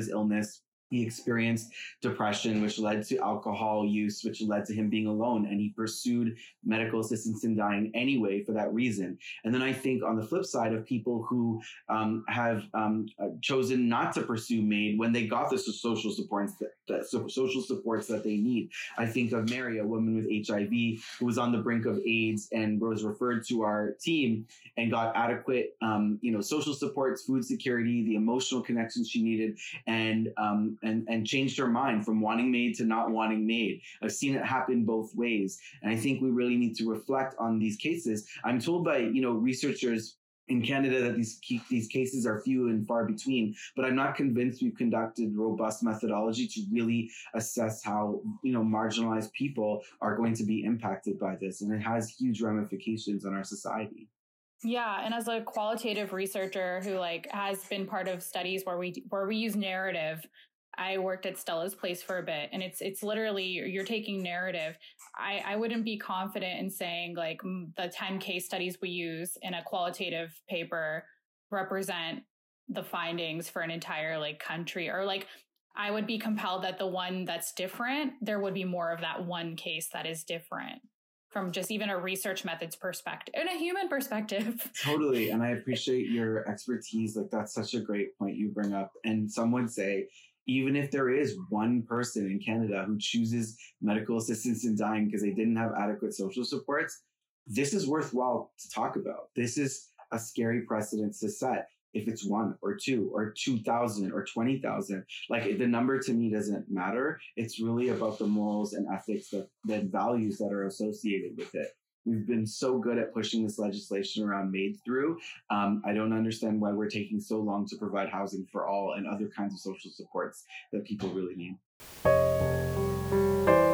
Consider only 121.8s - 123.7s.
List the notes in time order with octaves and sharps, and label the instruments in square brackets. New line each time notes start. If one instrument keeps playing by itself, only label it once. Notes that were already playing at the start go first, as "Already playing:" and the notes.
[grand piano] F1 C#5 D#5
F1
G3
G3
E3 C5 D5